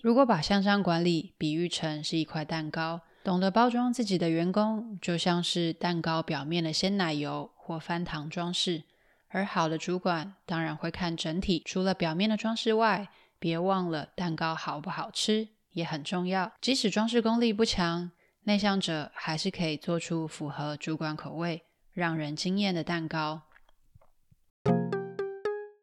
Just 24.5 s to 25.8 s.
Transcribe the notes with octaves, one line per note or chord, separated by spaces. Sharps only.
C3 F3 A#3 G#4
G4
G4
G#4